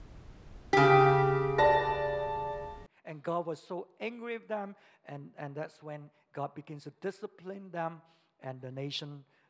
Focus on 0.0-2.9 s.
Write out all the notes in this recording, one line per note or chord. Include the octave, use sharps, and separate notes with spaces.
C#3 G4
D5 A5 A#6